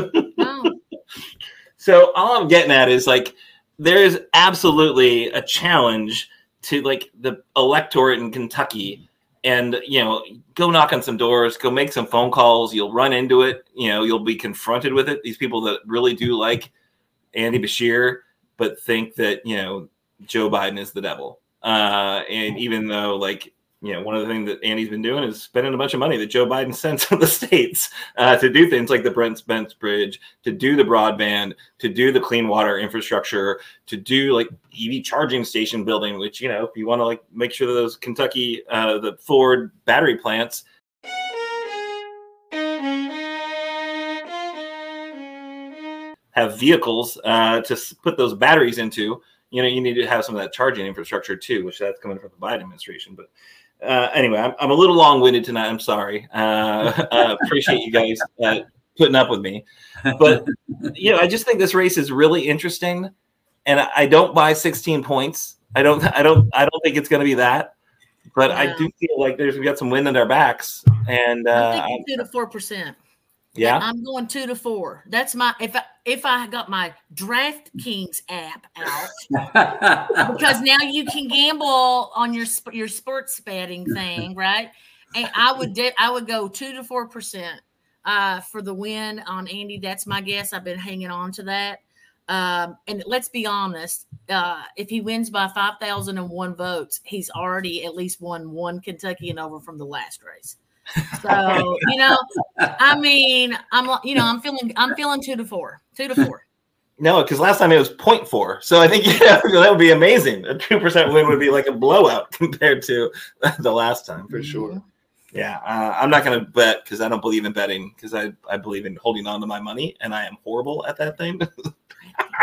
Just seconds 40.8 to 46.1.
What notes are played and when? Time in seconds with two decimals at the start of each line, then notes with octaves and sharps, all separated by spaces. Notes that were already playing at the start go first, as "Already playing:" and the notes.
41.07 F#5
41.36 A#4
41.66 G#4
42.54 D#4
42.83 C#4
43.12 D#4
44.28 F4
44.59 D#4
45.17 C#4
45.75 D#4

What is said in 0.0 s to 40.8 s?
no. So all I'm getting at is like there's absolutely a challenge to like the electorate in Kentucky and you know go knock on some doors go make some phone calls you'll run into it you know you'll be confronted with it these people that really do like andy beshear but think that you know joe biden is the devil uh, and even though like you know, one of the things that Andy's been doing is spending a bunch of money that Joe Biden sent to the states uh, to do things like the Brent Spence Bridge, to do the broadband, to do the clean water infrastructure, to do like EV charging station building. Which you know, if you want to like make sure that those Kentucky, uh, the Ford battery plants